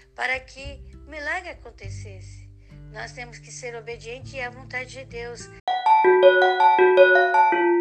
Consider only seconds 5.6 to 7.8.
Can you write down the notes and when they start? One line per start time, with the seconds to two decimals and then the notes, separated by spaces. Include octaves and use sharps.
5.68 F#5
5.86 A5
6.04 F#4
6.23 C#5
6.42 F#5
6.60 A5
6.78 F#4
6.97 C#5
7.15 F5
7.34 A5
7.52 F4